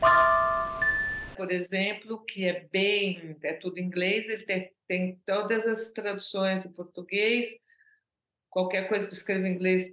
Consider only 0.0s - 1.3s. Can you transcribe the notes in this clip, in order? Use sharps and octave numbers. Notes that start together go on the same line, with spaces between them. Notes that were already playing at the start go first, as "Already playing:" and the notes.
E5 C6 D6 D#6 F6 A6
A6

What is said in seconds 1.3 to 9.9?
por exemplo, que é bem, é tudo em inglês, ele tem, tem todas as traduções em português, Qualquer coisa que eu escrevo em inglês